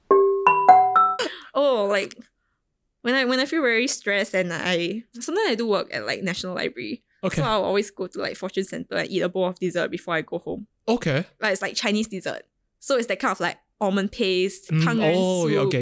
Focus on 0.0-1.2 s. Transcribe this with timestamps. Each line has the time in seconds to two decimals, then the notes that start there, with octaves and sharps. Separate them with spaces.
0.11 G4
0.47 B5
0.69 F#5
0.96 E6